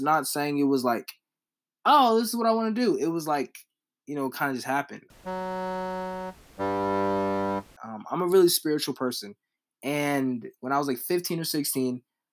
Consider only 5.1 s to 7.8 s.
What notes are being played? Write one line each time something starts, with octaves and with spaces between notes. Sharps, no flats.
F#3
G2 G3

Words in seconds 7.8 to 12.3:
Um, I'm a really spiritual person. And when I was like 15 or 16,